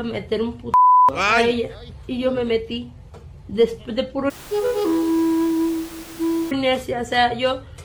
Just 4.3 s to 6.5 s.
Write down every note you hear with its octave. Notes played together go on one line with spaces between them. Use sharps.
G#4
B4
G#4
E4
E4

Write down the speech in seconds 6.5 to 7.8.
inercia. O sea, yo,